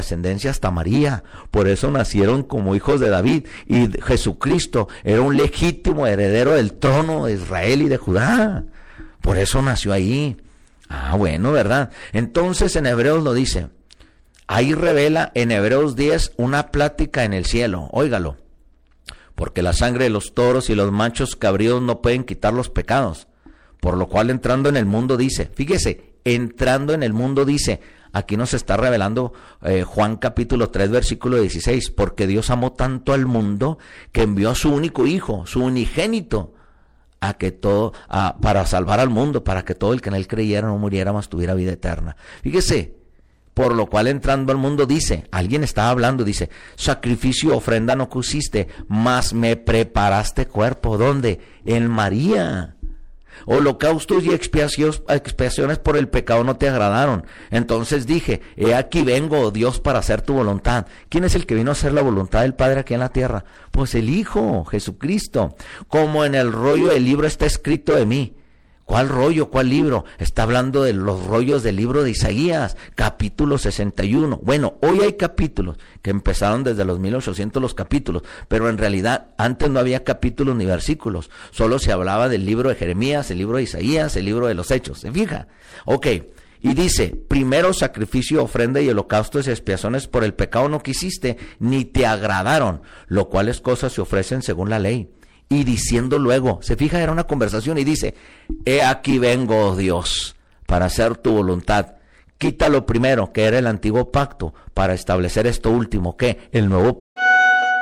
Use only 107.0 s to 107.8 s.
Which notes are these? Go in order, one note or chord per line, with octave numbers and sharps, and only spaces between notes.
F#5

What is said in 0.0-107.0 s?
ascendencia hasta María. Por eso nacieron como hijos de David, y Jesucristo era un legítimo heredero del trono de Israel y de Judá. Por eso nació ahí. Ah, bueno, ¿verdad? Entonces en Hebreos lo dice. Ahí revela en Hebreos 10 una plática en el cielo. Óigalo. Porque la sangre de los toros y los machos cabríos no pueden quitar los pecados por lo cual entrando en el mundo dice, fíjese, entrando en el mundo dice, aquí nos está revelando eh, Juan capítulo 3 versículo 16, porque Dios amó tanto al mundo que envió a su único hijo, su unigénito, a que todo, para salvar al mundo, para que todo el que en él creyera no muriera, mas tuviera vida eterna. Fíjese, por lo cual entrando al mundo dice, alguien estaba hablando, dice, sacrificio, ofrenda no pusiste, mas me preparaste cuerpo. ¿Dónde? En María. Holocaustos y expiaciones por el pecado no te agradaron. Entonces dije, he aquí vengo, oh Dios, para hacer tu voluntad. ¿Quién es el que vino a hacer la voluntad del Padre aquí en la tierra? Pues el Hijo, Jesucristo. Como en el rollo del libro está escrito de mí. ¿Cuál rollo? ¿Cuál libro? Está hablando de los rollos del libro de Isaías, capítulo 61. Bueno, hoy hay capítulos que empezaron desde los 1800 los capítulos, pero en realidad antes no había capítulos ni versículos. Solo se hablaba del libro de Jeremías, el libro de Isaías, el libro de los Hechos. ¿Se fija? Ok. Y dice, primero sacrificio, ofrenda y holocaustos y expiaciones por el pecado no quisiste, ni te agradaron, lo cuales cosas se ofrecen según la ley y diciendo luego, se fija, era una conversación y dice, he aquí vengo, oh Dios, para hacer tu voluntad. Quita lo primero, que era el antiguo pacto, para establecer esto último, que el nuevo